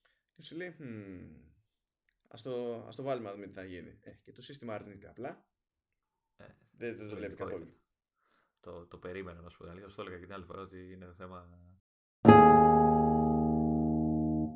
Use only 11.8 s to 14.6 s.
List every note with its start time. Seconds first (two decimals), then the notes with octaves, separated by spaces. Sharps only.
12.25 D#2 G#4